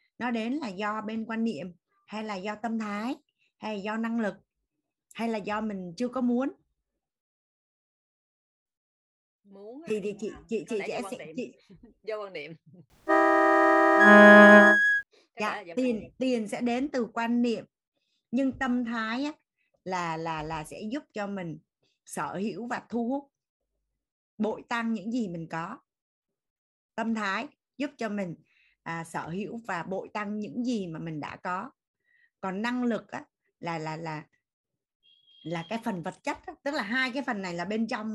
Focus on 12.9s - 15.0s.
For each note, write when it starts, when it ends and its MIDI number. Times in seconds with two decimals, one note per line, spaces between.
13.09 14.70 64
13.09 14.70 67
13.09 14.70 75
13.99 14.71 56
13.99 14.98 92